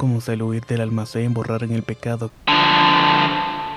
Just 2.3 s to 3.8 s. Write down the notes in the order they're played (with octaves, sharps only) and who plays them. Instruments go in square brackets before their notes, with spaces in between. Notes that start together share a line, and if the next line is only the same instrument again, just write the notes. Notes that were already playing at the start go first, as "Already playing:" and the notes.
[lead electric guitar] D3 F3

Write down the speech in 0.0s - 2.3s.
como si al huir del almacén borraran el pecado